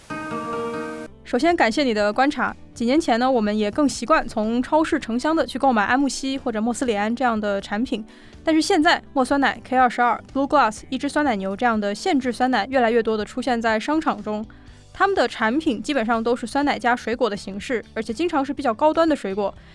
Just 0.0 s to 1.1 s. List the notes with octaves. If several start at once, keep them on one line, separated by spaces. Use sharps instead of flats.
D#4
A#3
A#4
D#4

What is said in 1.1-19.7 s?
首先感谢你的观察。几年前呢，我们也更习惯从超市成箱的去购买安慕希或者莫斯里安这样的产品。但是现在，莫酸奶、K 二十二、Blue Glass、一只酸奶牛这样的限制酸奶越来越多的出现在商场中。他们的产品基本上都是酸奶加水果的形式，而且经常是比较高端的水果，